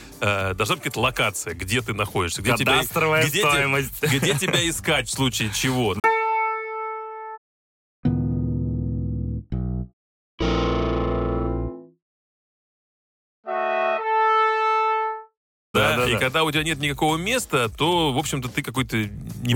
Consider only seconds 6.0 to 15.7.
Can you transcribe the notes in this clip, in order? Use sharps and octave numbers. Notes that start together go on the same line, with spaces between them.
A4
C#2 A2 D#3 B3
B1
A#1 A2 E3 C4 E4 F4 A#4 B4
A3 F#4 D#5 E5
A4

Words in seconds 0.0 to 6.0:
должна быть какая-то локация, где ты находишься. Где тебя, где, те- где тебя искать в случае чего, да?